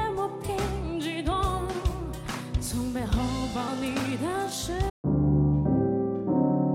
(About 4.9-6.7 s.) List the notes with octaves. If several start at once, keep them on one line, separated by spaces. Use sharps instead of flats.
D2 C3 G3 D4 F#4
A2 G3 C4 G4 D5
D3 F#3 C4 D#4 F#4